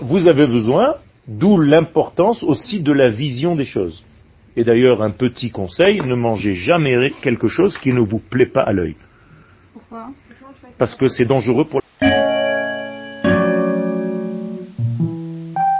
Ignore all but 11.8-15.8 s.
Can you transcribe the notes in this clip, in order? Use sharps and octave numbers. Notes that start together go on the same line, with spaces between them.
A3 C#4 D#5 F#5 G#6 D7 F#7
F3 F#3 A3 C#4 F#4 D5
A#2
E3
G5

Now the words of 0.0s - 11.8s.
vous avez besoin, d'où l'importance aussi de la vision des choses. Et d'ailleurs, un petit conseil, ne mangez jamais quelque chose qui ne vous plaît pas à l'œil. Pourquoi? Parce que c'est dangereux pour